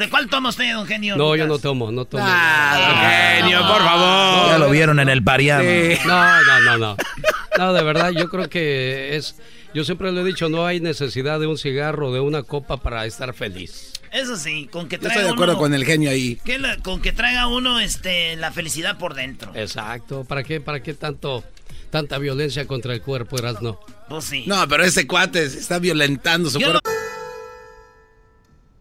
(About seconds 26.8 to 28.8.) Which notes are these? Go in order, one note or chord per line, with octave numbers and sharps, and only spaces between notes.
A4 B4 G#5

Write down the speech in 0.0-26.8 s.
¿De cuál toma usted, don Genio? No, yo no tomo, no tomo. Ah, Genio, por favor. Ya lo vieron en el pariado. No, no, no, no. No, de verdad, yo creo que es... Yo siempre le he dicho, no hay necesidad de un cigarro, de una copa para estar feliz. Eso sí, con que traiga Estoy de acuerdo con el genio ahí. con que traiga uno este, la felicidad por dentro. Exacto. ¿Para qué, para qué tanto tanta violencia contra el cuerpo, eras no. Pues sí. No, pero ese cuate se está violentando su Yo cuerpo.